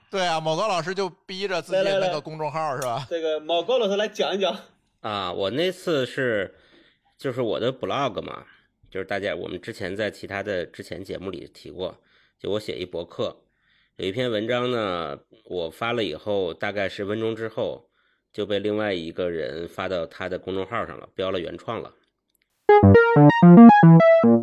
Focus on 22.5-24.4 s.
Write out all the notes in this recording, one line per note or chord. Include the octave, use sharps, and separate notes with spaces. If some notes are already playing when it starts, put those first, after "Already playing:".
G#4
G2
A#4
D3
A#5
F3
A#3
G#5
E3
E5
A#2